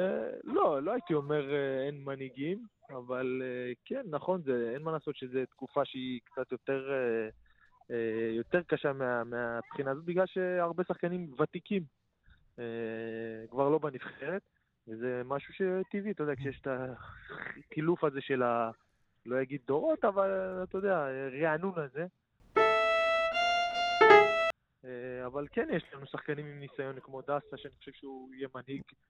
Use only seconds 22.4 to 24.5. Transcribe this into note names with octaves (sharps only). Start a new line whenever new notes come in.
A4 E5
F5
F5
A4
G#4 E5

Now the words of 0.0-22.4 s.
לא, לא הייתי אומר uh, אין מנהיגים, אבל uh, כן, נכון, זה, אין מה לעשות שזו תקופה שהיא קצת יותר... יותר קשה מה, מהבחינה הזאת, בגלל שהרבה שחקנים ותיקים אה, כבר לא בנבחרת, וזה משהו שטבעי, אתה יודע, כשיש את הקילוף הזה של ה... לא אגיד דורות, אבל אתה יודע, רענון הזה.